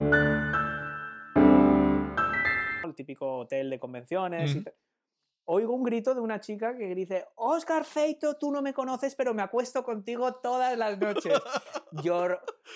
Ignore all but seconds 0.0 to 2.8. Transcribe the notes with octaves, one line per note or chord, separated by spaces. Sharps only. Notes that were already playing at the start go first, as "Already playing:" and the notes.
Already playing: D2 D3 A3 D4
F#6 A6
E6 G6
D2 D3 G3 C4
E6 G6
B6
A6 C7